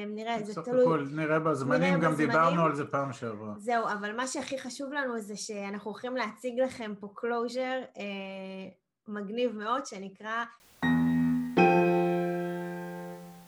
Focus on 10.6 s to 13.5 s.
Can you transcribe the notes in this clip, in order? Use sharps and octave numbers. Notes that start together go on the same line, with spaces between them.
E2 A#6
F3 A4 G5 D#7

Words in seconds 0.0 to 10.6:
נראה, זה תלוי... בסוף הכל נראה בזמנים, נראה גם בזמנים. דיברנו על זה פעם שעברה. זהו, אבל מה שהכי חשוב לנו זה שאנחנו הולכים להציג לכם פה אה, מגניב מאוד, שנקרא